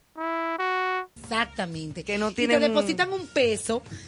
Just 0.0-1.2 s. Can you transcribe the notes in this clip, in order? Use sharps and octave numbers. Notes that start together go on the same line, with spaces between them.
E4
F#4